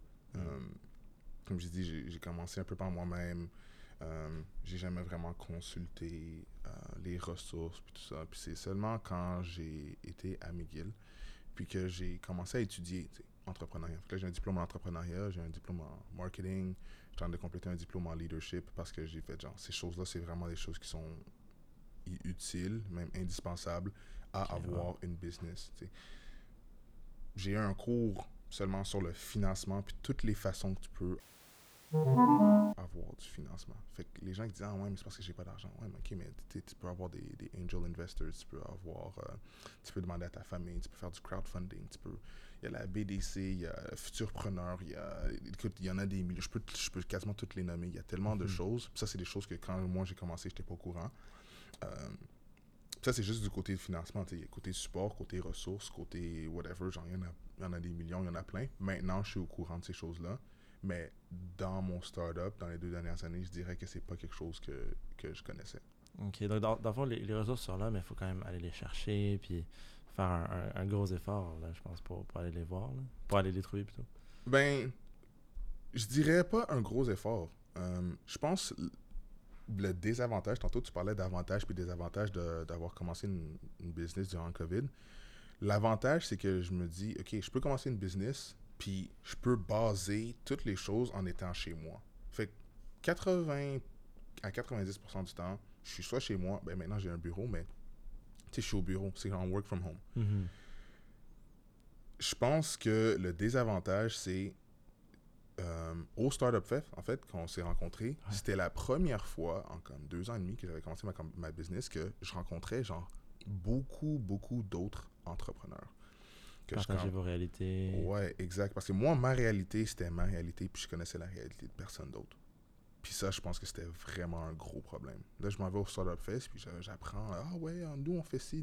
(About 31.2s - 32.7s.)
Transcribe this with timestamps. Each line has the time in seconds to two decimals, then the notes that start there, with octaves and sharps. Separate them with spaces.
31.93 D#3
32.04 C3
32.16 B3
32.27 D4
32.38 G#3